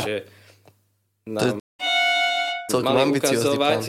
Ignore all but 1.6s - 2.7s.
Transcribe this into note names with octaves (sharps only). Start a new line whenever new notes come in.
F5 F#5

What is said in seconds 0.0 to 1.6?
že nám